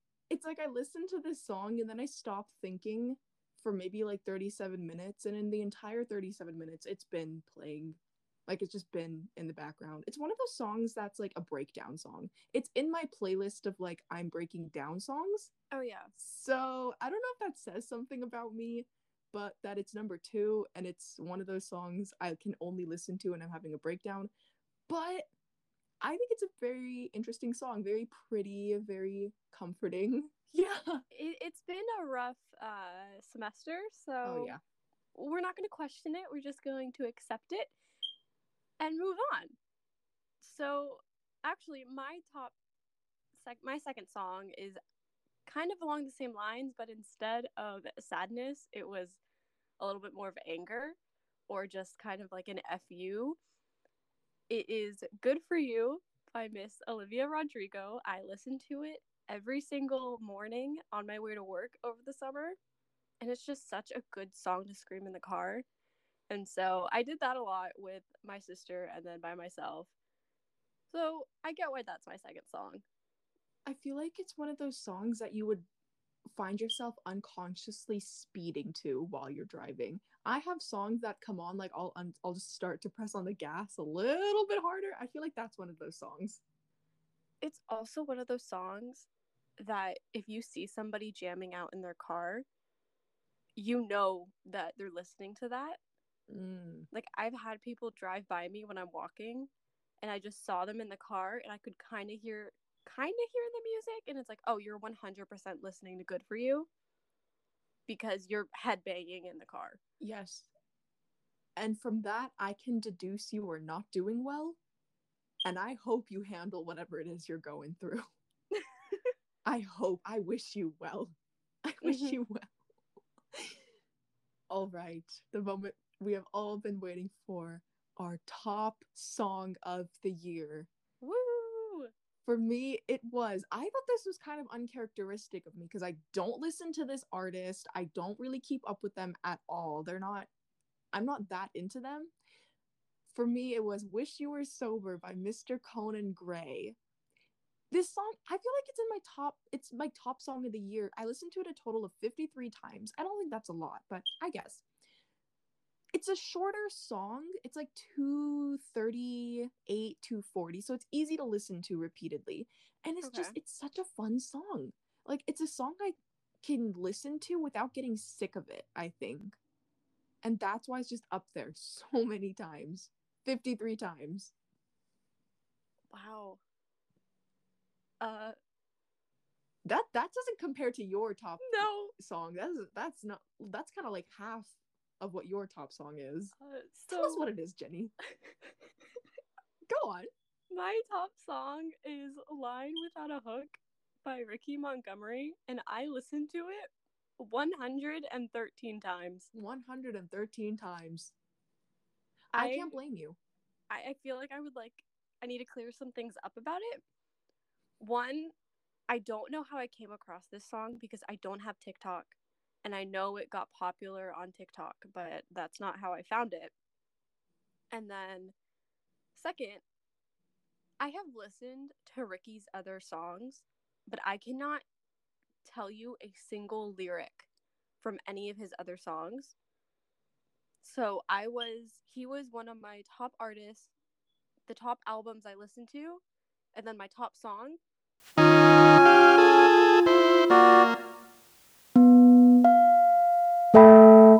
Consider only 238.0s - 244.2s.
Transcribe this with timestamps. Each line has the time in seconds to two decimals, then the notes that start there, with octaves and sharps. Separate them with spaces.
238.18 D#3 C#4 D#4 F4 G#5
238.85 G4 F5
239.18 G#4 A4
239.86 E4 C5
240.30 A#3 F#4 D5
241.76 B3
242.44 F5
243.54 A3 A4 E5 G5 B5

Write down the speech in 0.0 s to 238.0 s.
it's like I listen to this song and then I stop thinking for maybe like 37 minutes and in the entire 37 minutes it's been playing like it's just been in the background. It's one of those songs that's like a breakdown song. It's in my playlist of like I'm breaking down songs. Oh yeah. So, I don't know if that says something about me, but that it's number 2 and it's one of those songs I can only listen to when I'm having a breakdown. But I think it's a very interesting song, very pretty, very comforting. Yeah. It, has been a rough uh, semester, so Oh yeah. we're not going to question it. We're just going to accept it and move on. So, actually, my top, sec- my second song is kind of along the same lines, but instead of sadness, it was a little bit more of anger or just kind of like an fu. It is Good for You by Miss Olivia Rodrigo. I listened to it every single morning on my way to work over the summer. And it's just such a good song to scream in the car. And so I did that a lot with my sister and then by myself. So I get why that's my second song. I feel like it's one of those songs that you would find yourself unconsciously speeding to while you're driving. I have songs that come on like I'll un- I'll just start to press on the gas a little bit harder. I feel like that's one of those songs. It's also one of those songs that if you see somebody jamming out in their car, you know that they're listening to that. Mm. Like I've had people drive by me when I'm walking and I just saw them in the car and I could kind of hear kind of hear the music and it's like, "Oh, you're 100% listening to Good for You." Because you're headbanging in the car. Yes. And from that I can deduce you are not doing well. And I hope you handle whatever it is you're going through. I hope. I wish you well. I wish Mhm. you well. all right. The moment we have all been waiting for our top song of the year. For me, it was. I thought this was kind of uncharacteristic of me because I don't listen to this artist. I don't really keep up with them at all. They're not, I'm not that into them. For me, it was Wish You Were Sober by Mr. Conan Gray. This song, I feel like it's in my top, it's my top song of the year. I listened to it a total of 53 times. I don't think that's a lot, but I guess it's a shorter song. It's like 238, 240. So it's easy to listen to repeatedly. And it's just, it's such a fun song. Like, it's a song I can listen to without getting sick of it, I think. And that's why it's just up there so many times 53 times. Wow. Uh That that doesn't compare to your top no. song. That's that's not that's kind of like half of what your top song is. Uh, Tell us what it is, Jenny. Go on. my top song is Line Without a Hook by Ricky Montgomery and I listened to it 113 times. 113 times. I, I can't blame you. I, I feel like I would like I need to clear some things up about it. One, I don't know how I came across this song because I don't have TikTok and I know it got popular on TikTok, but that's not how I found it. And then second, I have listened to Ricky's other songs, but I cannot tell you a single lyric from any of his other songs. So I was he was one of my top artists, the top albums I listened to, and then my top song,